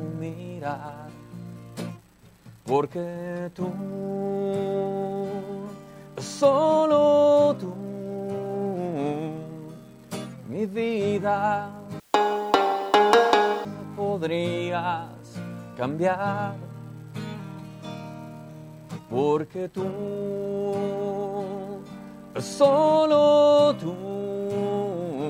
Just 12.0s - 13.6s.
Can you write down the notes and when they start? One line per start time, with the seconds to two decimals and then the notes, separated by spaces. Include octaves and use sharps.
12.14 G#3
12.54 G3
12.94 G#3
13.13 A#3
13.33 G#3